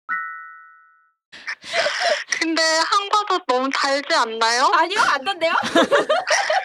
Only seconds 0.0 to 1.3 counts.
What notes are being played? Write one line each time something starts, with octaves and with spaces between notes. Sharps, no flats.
E6 F#6 A#6 B6